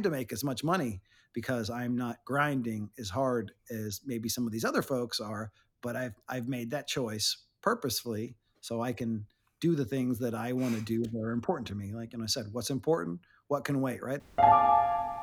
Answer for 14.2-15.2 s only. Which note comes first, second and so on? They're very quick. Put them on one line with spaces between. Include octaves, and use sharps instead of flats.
F5 G#5 A5 D6